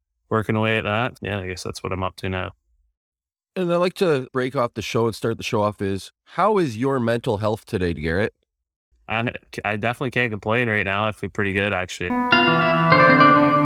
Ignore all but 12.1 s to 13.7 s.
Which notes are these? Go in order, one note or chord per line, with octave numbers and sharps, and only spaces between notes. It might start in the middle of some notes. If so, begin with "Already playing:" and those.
Already playing: B3
F4 F5
E3
E4 E5
D3 C5
D5
C4 C5
D4 D5
D3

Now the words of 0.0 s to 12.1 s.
working away at that. Yeah, I guess that's what I'm up to now. And I like to break off the show and start the show off is how is your mental health today, Garrett? I, I definitely can't complain right now. I feel pretty good actually.